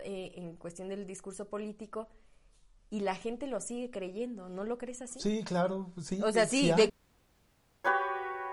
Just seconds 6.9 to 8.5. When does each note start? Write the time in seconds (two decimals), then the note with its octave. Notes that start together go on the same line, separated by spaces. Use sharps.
7.84 F#4 G4 B4 C#5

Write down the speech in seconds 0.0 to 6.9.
eh, en cuestión del discurso político, y la gente lo sigue creyendo, ¿no lo crees así? Sí, claro, sí. O sea, sí, de